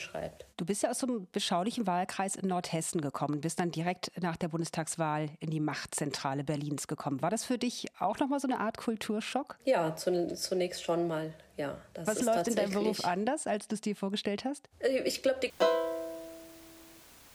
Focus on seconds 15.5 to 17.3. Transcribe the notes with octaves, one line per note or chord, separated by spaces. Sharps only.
E4 B4 C5 E5